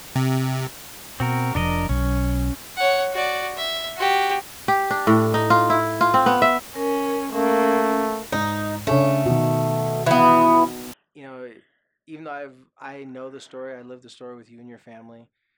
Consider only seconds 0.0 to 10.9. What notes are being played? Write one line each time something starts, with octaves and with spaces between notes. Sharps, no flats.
C3
B2 C4 F#4 A#4
F1 C3 F3 D4 A#4 D#5
B1 F#3 C#4
C#5 F#5
F#4 D5
E5
F#4 G4
G4
D4
A2
D#4
F4
E4
F4
C4
B3
E5
C#4 A#4
A3 A#3 C#4
G#2 D#4
C#3 A3 C#4 D4
B2 D#3
E3 B3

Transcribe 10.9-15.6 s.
you know, even though I've I know the story, I live the story with you and your family,